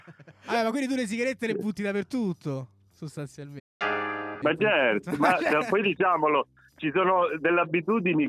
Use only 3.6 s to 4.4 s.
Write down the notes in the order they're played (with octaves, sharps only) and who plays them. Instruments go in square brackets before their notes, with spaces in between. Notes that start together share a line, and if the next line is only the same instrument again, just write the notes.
[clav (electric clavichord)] G#2 D4 G4 G#4 D5 F5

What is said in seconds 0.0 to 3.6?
Ah, ma quindi tu le sigarette le butti dappertutto, sostanzialmente.